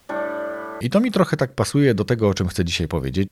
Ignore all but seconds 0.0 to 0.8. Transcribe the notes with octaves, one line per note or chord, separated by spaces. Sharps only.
A2 G3 D4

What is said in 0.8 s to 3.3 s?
I to mi trochę tak pasuje do tego, o czym chcę dzisiaj powiedzieć.